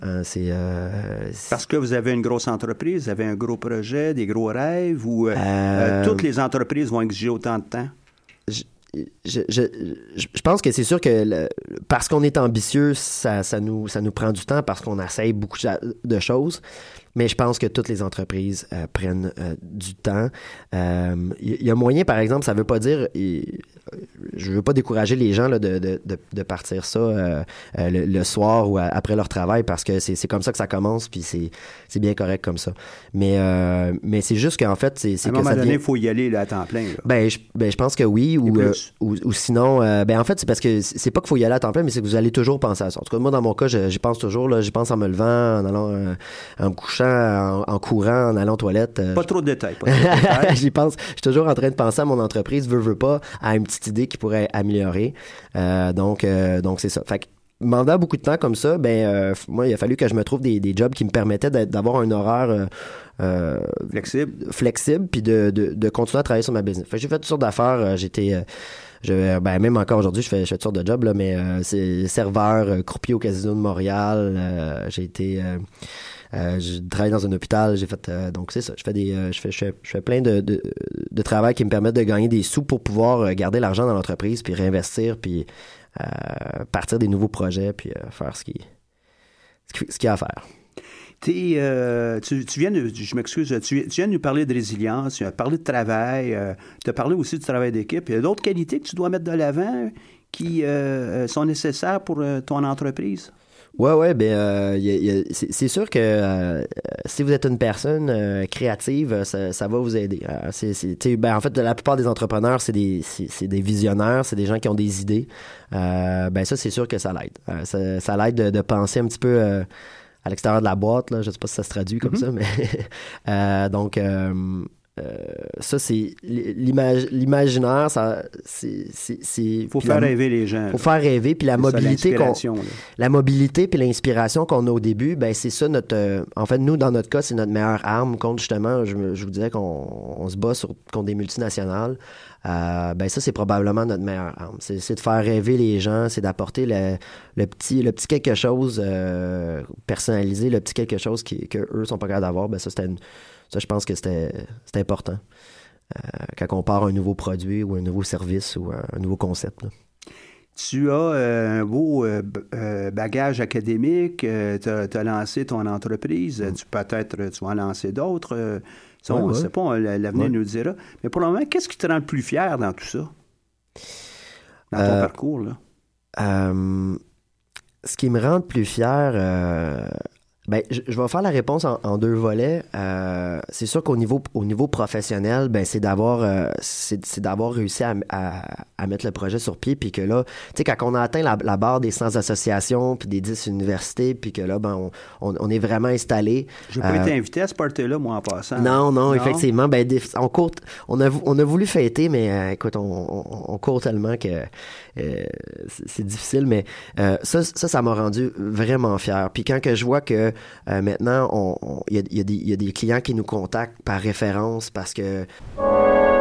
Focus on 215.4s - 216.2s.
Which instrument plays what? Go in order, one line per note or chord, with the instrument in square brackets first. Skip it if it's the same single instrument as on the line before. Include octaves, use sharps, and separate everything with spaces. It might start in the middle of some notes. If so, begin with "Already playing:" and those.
[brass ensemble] A2 G#3 B3 D4 C#5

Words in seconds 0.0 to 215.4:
Hein. Euh, c'est Parce que vous avez une grosse entreprise, vous avez un gros projet, des gros rêves, ou euh, toutes les entreprises vont exiger autant de temps? Je, je, je, pense que c'est sûr que parce qu'on est ambitieux, ça, ça, nous, ça nous prend du temps parce qu'on essaye beaucoup de choses. Mais je pense que toutes les entreprises euh, prennent euh, du temps. Il euh, y, a moyen, par exemple, ça veut pas dire, je veux pas décourager les gens là, de, de, de, partir ça le, soir ou après leur travail parce que c'est comme ça que ça commence puis c'est bien correct comme ça. Mais mais c'est juste qu'en fait c'est à un moment donné il faut y aller là, à temps plein. Ben je, ben je pense que oui ou, ou, ou sinon ben en fait c'est parce que c'est pas qu'il faut y aller à temps plein mais c'est que vous allez toujours penser à ça. En tout cas moi dans mon cas j'y pense toujours j'y pense en me levant en allant en me couchant en, courant, en allant aux toilettes. Euh, pas trop de détails. J'y pense. Je suis toujours en train de penser à mon entreprise, veux, veux pas, à une petite idée qui pourrait améliorer. Euh, donc, euh, donc c'est ça. Fait que, mandat beaucoup de temps comme ça, ben moi il a fallu que je me trouve des, des jobs qui me permettaient d'avoir un horaire flexible, flexible, puis de, de, de, continuer à travailler sur ma business. Fait j'ai fait toutes sortes d'affaires. J'étais je ben même encore aujourd'hui je fais, je fais toutes sortes de jobs là mais c'est serveur croupier au casino de Montréal j'ai été euh, je travaille dans un hôpital, j'ai fait euh, donc c'est ça. Je fais des, euh, je fais, je plein de, de, travail qui me permettent de gagner des sous pour pouvoir garder l'argent dans l'entreprise, puis réinvestir, puis partir des nouveaux projets, puis faire ce qui, ce qu'il y a à faire. Tu, tu, viens de, je m'excuse, tu, viens de nous parler de résilience, tu as parlé de travail, tu as parlé aussi du travail d'équipe. Il y a d'autres qualités que tu dois mettre de l'avant qui sont nécessaires pour ton entreprise? Ouais, ouais, ben, euh, c'est sûr que euh, si vous êtes une personne euh, créative, ça, ça, va vous aider. c'est, ben, en fait, la plupart des entrepreneurs, c'est des, c'est, des visionnaires, c'est des gens qui ont des idées. ben ça, c'est sûr que ça l'aide. ça, ça l'aide de, de, penser un petit peu à l'extérieur de la boîte. Là, je sais pas si ça se traduit comme mm-hmm. ça, mais donc euh, ça, c'est l'imaginaire, ça, c'est. Faut faire rêver les gens. Faut faire rêver, puis la mobilité qu'on, la mobilité puis l'inspiration qu'on a au début, ben c'est ça notre. Euh, en fait, nous dans notre cas, c'est notre meilleure arme contre justement. Je, je vous disais qu'on se bat sur, contre des multinationales. Euh, ben ça c'est probablement notre meilleure arme. C'est de faire rêver les gens, c'est d'apporter le, le, petit le petit quelque chose euh, personnalisé, le petit quelque chose qui que eux sont pas capables d'avoir. Ben ça c'était ça je pense que c'était important euh, quand on part un nouveau produit ou un nouveau service ou un, nouveau concept. Tu as euh, un beau euh, bagage académique, tu as, lancé ton entreprise, mm. tu peut-être tu vas en lancer d'autres. Ça, on ne sait pas, l'avenir nous le dira. Mais pour le moment, qu'est-ce qui te rend le plus fier dans tout ça? Dans ton parcours, là? Ce qui me rend le plus fier, ben, je, vais faire la réponse en, deux volets. Euh, c'est sûr qu'au niveau au niveau professionnel, ben c'est d'avoir euh, c'est d'avoir réussi à, à, mettre le projet sur pied, puis que là, tu sais, quand on a atteint la, la, barre des 100 associations, puis des 10 universités, puis que là, ben on, on, est vraiment installé. J'ai pas été euh, invité à ce party-là, moi, en passant. Non, non, effectivement. Ben, on court, on a on a voulu fêter, mais écoute, on, on, court tellement que c'est difficile. Mais ça, ça, ça m'a rendu vraiment fier. Puis quand que je vois que maintenant, il y, a, des clients qui nous contactent par référence parce que